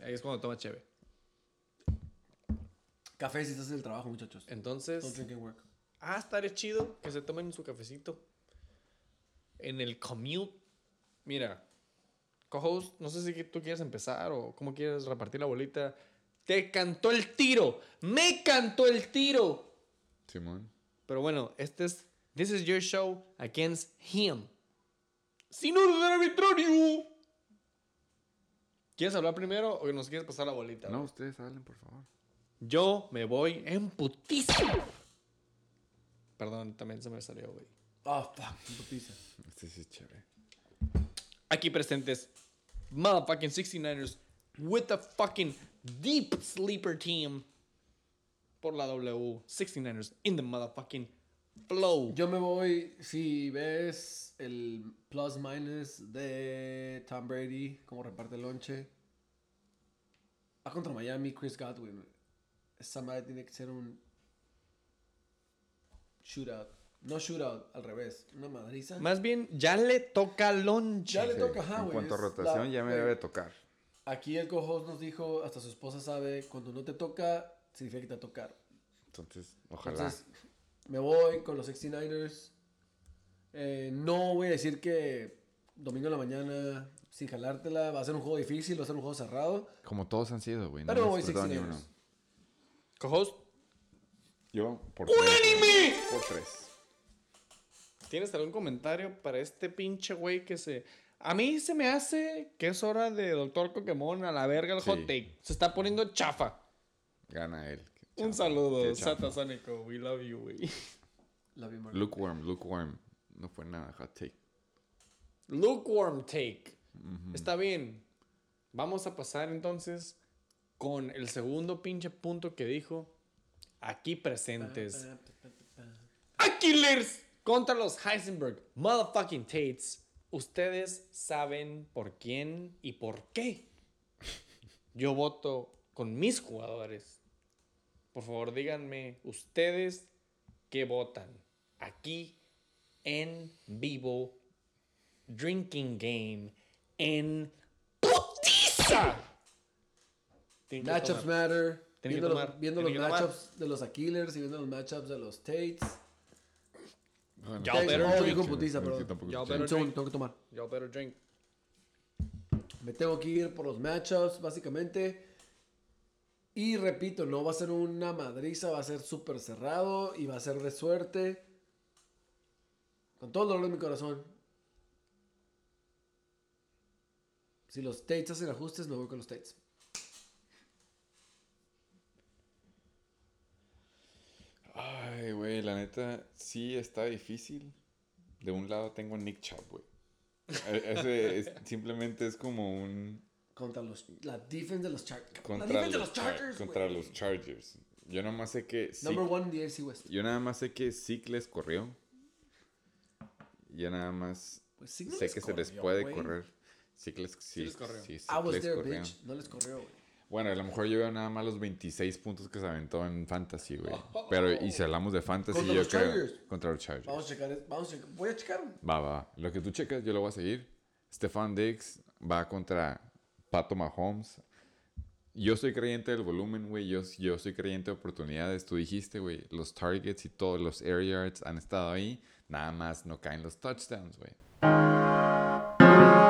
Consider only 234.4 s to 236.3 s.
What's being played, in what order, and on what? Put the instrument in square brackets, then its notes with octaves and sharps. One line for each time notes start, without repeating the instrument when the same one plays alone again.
[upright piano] D#3 [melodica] G#3 C#4 F4 G#4
[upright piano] F3 [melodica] G#3 C#4 G#4 C#5
[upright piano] F#3
F3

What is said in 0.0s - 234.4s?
bien. Ahí es cuando toma cheve. Café si estás en el trabajo, muchachos. Don't Entonces, drink and work. ah, estaría chido que se tomen su cafecito. En el commute. Mira, co-host, no sé si tú quieres empezar o cómo quieres repartir la bolita. Te cantó el tiro. Me cantó el tiro. Simón. Pero bueno, este es This is your show against him. Sin orden arbitrario. ¿Quieres hablar primero o nos quieres pasar la bolita? No, ustedes hablen, por favor. Yo me voy en putiza. Perdón, también se me salió, güey. Oh, fuck. Putiza. Este sí es chévere. Aquí presentes, motherfucking 69ers with a fucking deep sleeper team por la W. 69ers in the motherfucking flow. Yo me voy, si ves el plus minus de Tom Brady, cómo reparte el lonche. Va contra Miami, Chris Godwin. Esa madre tiene que ser un shootout. No shootout, al revés. Una madriza. Más bien, ya le toca lonche. Ya le Sí, toca, ajá, En cuanto a rotación, la- ya me debe tocar. Aquí el co-host nos dijo, hasta su esposa sabe, cuando no te toca, significa que te va a tocar. Entonces, ojalá. Entonces, me voy con los 69ers. Eh, no voy a decir que domingo en la mañana, sin jalártela, va a ser un juego difícil, va a ser un juego cerrado. Como todos han sido, güey. No Pero voy disfrutado ni 69ers. uno. Co-host, Yo, por tres. ¡Unánime! Por tres. ¿tienes algún comentario para este pinche güey que se... A mí se me hace que es hora de Doctor Pokémon a la verga el Sí. hot take. Se está poniendo chafa. Gana él. Un saludo. Satasónico. We love you, güey. La vi, Mark. Lukewarm, lukewarm. No fue nada hot take. Lukewarm take. Está bien. Vamos a pasar entonces con el segundo pinche punto que dijo. Aquí presentes. Aquilers contra los Heisenberg motherfucking Tates. Ustedes saben por quién y por qué. Yo voto con mis jugadores. Por favor, díganme ustedes qué votan. Aquí en vivo. Drinking Game en putiza. Matchups matter. Viendo, los, viendo matchups de los Aquilers y viendo los matchups de los Tates. Bueno, Y'all Tates, better oh, drink. digo putiza, Y'all better drink. tengo que tomar. Y'all better drink. Me tengo que ir por los matchups, básicamente. Y repito, no va a ser una madriza, va a ser súper cerrado y va a ser de suerte. Con todo el dolor de mi corazón. Si los Tates hacen ajustes, me voy con los Tates. Ay, güey, la neta, sí está difícil. De un lado tengo a Nick Chubb, güey. E- Ese es- simplemente es como un... Contra los, la defense de los Chargers. La Contra, de los, Chargers. contra güey. los Chargers. Yo nada más sé que... Zeke- Number one in the AFC West. yo nada más sé que Zeke les corrió. Yo nada más Pues no sé que se les puede correr. Zeke les, sí, les corrió. sí, I was there, corrió. bitch. No les corrió, güey. Bueno, a lo mejor yo veo nada más los 26 puntos que se aventó en Fantasy, güey. Pero, y si hablamos de Fantasy, Contra yo los creo... Chargers. Contra los Chargers. Vamos a checar. Vamos a. Voy a checar. Va, va, va. Lo que tú checas, yo lo voy a seguir. Stefan Diggs va contra Pato Mahomes. Yo soy creyente del volumen, güey. Yo, yo soy creyente de oportunidades. Tú dijiste, güey, los targets y todos los air yards han estado ahí. Nada más no caen los touchdowns, güey.